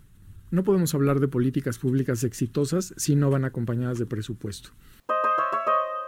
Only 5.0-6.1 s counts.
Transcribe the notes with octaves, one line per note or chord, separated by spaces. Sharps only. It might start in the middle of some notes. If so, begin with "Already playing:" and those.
C5 D#5
C5 D#5
C#5 E5
C#5 E5
C5 D#5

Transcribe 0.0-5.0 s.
No podemos hablar de políticas públicas exitosas si no van acompañadas de presupuesto.